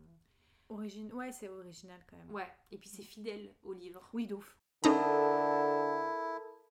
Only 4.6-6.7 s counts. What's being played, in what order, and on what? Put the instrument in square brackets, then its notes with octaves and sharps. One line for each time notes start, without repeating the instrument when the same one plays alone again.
[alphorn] D3 [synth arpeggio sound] C#4 D#4 A#5 [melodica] E4 [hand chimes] A4 A#4 A5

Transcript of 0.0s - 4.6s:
Origine... Ouais, c'est original quand même. ouais et puis c'est fidèle au livre Oui, d'ouf.